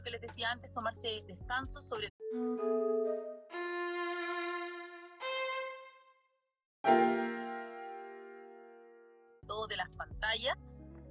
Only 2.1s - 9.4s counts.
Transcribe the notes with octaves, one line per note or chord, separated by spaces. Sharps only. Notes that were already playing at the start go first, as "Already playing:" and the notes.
A4
B3
B3 G#4 A4 E5
D#5
F4
C5
A#3 F4 G4 A#4 E5 G5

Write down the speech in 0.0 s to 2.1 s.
que les decía antes, tomarse descansos, sobre